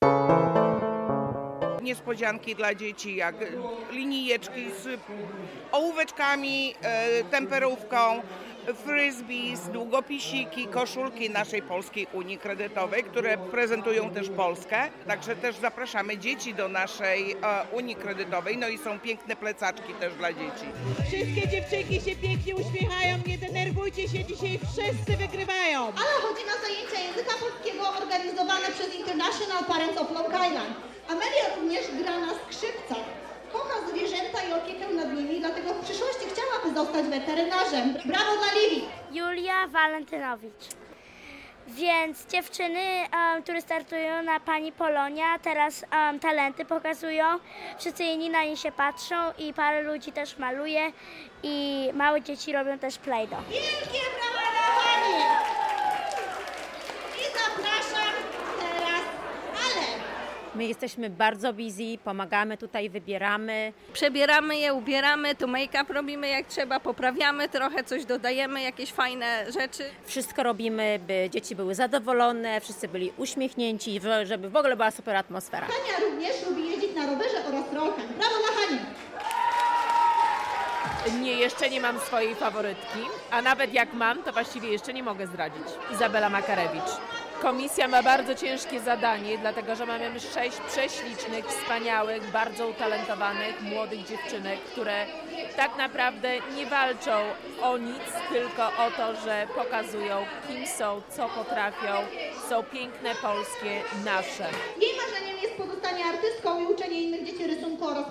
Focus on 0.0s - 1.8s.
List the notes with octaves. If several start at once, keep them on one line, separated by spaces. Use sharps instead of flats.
C#3 A4 B4
E3 A#4 C5
A3 C5 D5
A3
C#3
C#3
E3 C5 D5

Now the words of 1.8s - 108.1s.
niespodzianki dla dzieci, jak linijeczki z ołóweczkami, e, temperówką, frisbees, długopisiki, koszulki naszej Polskiej Unii Kredytowej, które prezentują też Polskę. Także też zapraszamy dzieci do naszej e, Unii Kredytowej. No i są piękne plecaczki też dla dzieci. Wszystkie dziewczynki się pięknie uśmiechają, nie denerwujcie się, dzisiaj wszyscy wygrywają. Ale chodzi na zajęcia języka polskiego organizowane przez International Parents of Long Island. Amelia również gra na skrzypcach. Zostać weterynarzem. Brawo dla Livi! Julia Walentynowicz. Więc dziewczyny, em, które startują na Pani Polonia, teraz em, talenty pokazują. Wszyscy inni na nie się patrzą i parę ludzi też maluje i małe dzieci robią też play-doh. Wielkie brawa dla Pani! I zapraszam teraz Ale. My jesteśmy bardzo busy, pomagamy tutaj, wybieramy. Przebieramy je, ubieramy, tu make-up robimy jak trzeba, poprawiamy trochę, coś dodajemy, jakieś fajne rzeczy. Wszystko robimy, by dzieci były zadowolone, wszyscy byli uśmiechnięci, że- żeby w ogóle była super atmosfera. Hania również lubi jeździć na rowerze oraz rolkach. Brawo dla Hani! Nie, jeszcze nie mam swojej faworytki, a nawet jak mam, to właściwie jeszcze nie mogę zdradzić. Izabela Makarewicz. Komisja ma bardzo ciężkie zadanie, dlatego że mamy sześć prześlicznych, wspaniałych, bardzo utalentowanych młodych dziewczynek, które tak naprawdę nie walczą o nic, tylko o to, że pokazują, kim są, co potrafią. Są piękne, polskie, nasze. Jej marzeniem jest pozostanie artystką i uczenie innych dzieci rysunku oraz